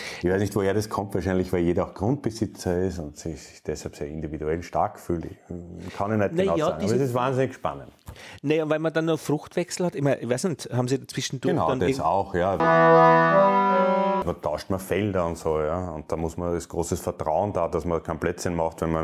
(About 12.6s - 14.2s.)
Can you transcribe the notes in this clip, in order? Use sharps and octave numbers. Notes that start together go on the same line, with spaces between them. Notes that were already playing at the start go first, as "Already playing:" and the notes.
Already playing: E3 B3
B3
G3
F#3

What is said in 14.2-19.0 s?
Man tauscht mal Felder und so, ja. Und da muss man das großes Vertrauen da, dass man kein Plätzchen macht, wenn man